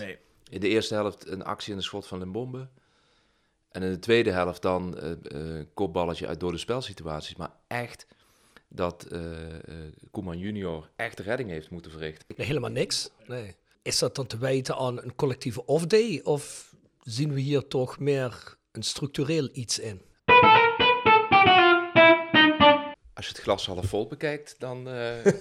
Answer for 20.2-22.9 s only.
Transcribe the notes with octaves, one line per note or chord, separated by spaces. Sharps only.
B4
A4
A#4
B4
A4
G4
F#4
F4
E4
D#4
D4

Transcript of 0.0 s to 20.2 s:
Nee. In de eerste helft een actie en een schot van Limbombe. En in de tweede helft dan eh eh, kopballetje uit door de spelsituaties. Maar echt dat eh eh, Koeman junior echt de redding heeft moeten verrichten. Nee, helemaal niks. Nee. Is dat dan te wijten aan een collectieve off-day? Of zien we hier toch meer een structureel iets in?